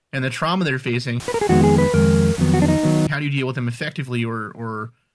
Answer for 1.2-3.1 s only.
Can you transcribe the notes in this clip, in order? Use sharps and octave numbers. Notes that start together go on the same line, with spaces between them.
B4
A#4
G#4
F2 D#3 G#3 B3 F#4
G#4
B4
F2 D#3 G#3 A#4
F2 D#3 F#3 B3
F#4
D4
D#4
D#3 F#3 B3